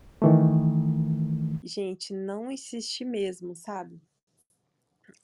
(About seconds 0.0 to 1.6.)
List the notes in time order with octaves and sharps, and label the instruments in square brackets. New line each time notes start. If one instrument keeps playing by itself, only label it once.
[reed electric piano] D#3 E3 A3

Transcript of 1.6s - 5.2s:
gente, não insiste mesmo, sabe?